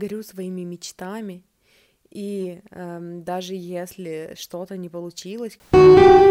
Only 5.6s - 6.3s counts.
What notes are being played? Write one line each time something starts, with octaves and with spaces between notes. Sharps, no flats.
D#3 F#4
G4